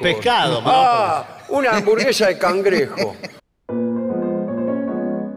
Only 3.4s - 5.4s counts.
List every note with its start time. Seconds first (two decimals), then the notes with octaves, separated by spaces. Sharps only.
3.69 A#2 B4
3.96 C5
4.09 F3 G#3 B3
4.22 C5
4.48 A#2 C#5
4.57 C5
4.67 C#4 C#5
4.87 F3 G#3 B3 C#4 C#5